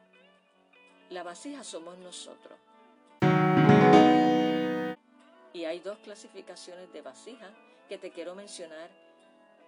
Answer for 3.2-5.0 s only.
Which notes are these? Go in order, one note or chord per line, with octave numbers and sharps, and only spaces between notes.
D#3 F#3
D#3
G#3
D#3 F#3
G#3 B3
B3 D#4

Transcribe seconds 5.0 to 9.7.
Y hay dos clasificaciones de vasija que te quiero mencionar